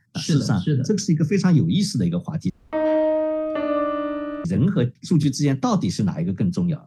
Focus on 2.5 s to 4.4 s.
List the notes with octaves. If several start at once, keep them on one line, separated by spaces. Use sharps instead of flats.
D#4
D4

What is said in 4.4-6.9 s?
人和数据之间到底是哪一个更重要？